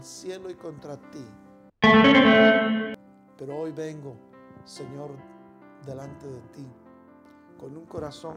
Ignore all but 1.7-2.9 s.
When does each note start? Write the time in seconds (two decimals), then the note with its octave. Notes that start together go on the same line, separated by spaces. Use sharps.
1.84 A3
1.94 A3
2.04 C#4
2.15 C4
2.25 A3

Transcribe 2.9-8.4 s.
pero hoy vengo, Señor, delante de ti, con un corazón